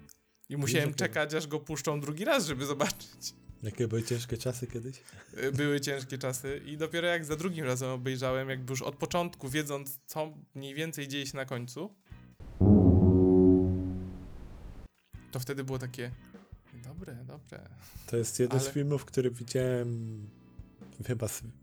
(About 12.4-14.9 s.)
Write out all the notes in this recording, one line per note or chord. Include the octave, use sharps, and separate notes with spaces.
F#2
G#2
F#2
F2
F#2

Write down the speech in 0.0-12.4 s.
I musiałem czekać, aż go puszczą drugi raz, żeby zobaczyć. Jakie były ciężkie czasy kiedyś? Y, były ciężkie czasy i dopiero jak za drugim razem obejrzałem, jakby już od początku, wiedząc co mniej więcej dzieje się na końcu,